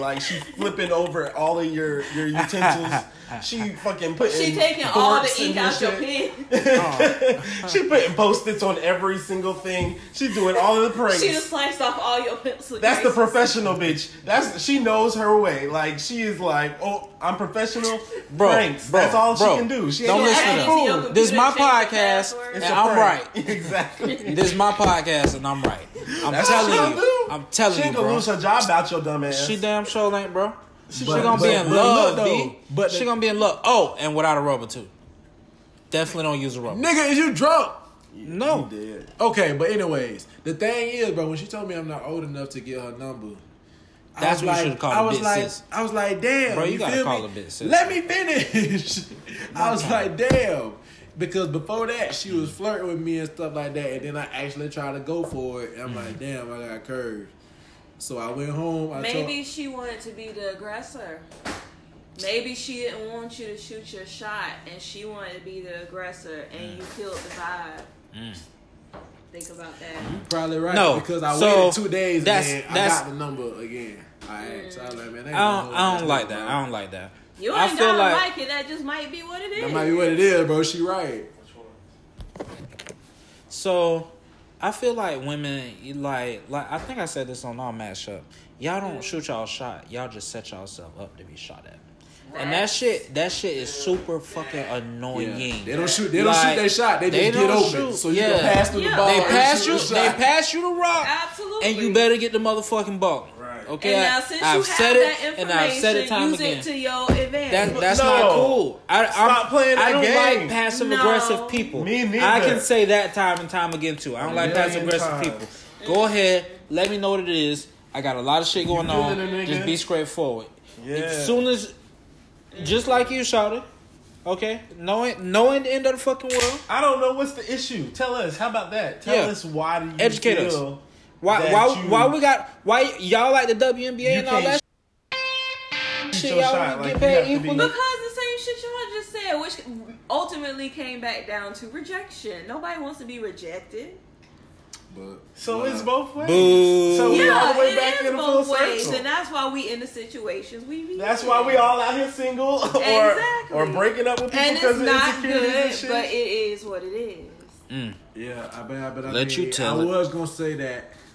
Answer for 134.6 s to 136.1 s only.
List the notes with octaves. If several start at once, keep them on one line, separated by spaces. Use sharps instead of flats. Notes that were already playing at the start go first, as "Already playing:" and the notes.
C5
C4 D4